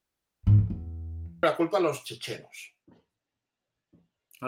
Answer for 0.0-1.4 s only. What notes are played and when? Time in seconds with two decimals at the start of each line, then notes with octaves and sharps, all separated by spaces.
0.47 G#2
0.58 F2
0.70 E2